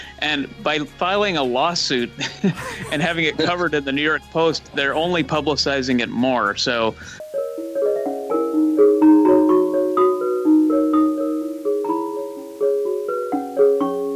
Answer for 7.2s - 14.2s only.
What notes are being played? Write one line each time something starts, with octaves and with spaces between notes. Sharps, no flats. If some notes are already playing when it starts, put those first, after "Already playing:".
Already playing: D#5
A#4 C#5
E4
C#5
G#4 B4 D#5
E5
C#4 F#5
E4 A#4 C#5 G#5
D#4
G#4 C#5
D#4 A#5
F#4 C#5 A#5
F#4 C#6
C#5
F#4 D#6
B4
D#4
A#4 C#5
D#4 D#6
A#4 C#5
E4
G#4 C#5
A#5
E4 B5
G#4 C#5
C#4
G#4 C#5
F#4
B4
C#4 F#5
G#4 C#5
C#4 C#6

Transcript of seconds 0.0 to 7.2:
and by filing a lawsuit and having it covered in the New York Post, they're only publicizing it more. So.